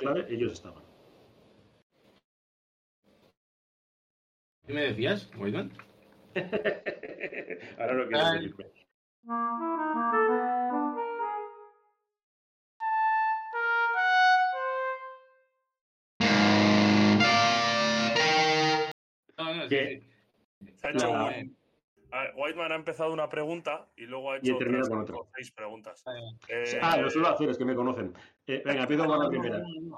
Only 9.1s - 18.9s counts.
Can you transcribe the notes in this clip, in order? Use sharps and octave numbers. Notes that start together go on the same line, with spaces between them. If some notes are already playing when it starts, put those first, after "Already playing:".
A#3
E4
D#4
A#3
A4
B3
D4
A#4
G#4
A5
A#4
F#5
C5
G#2 A#3
D5 F5
A#4 G5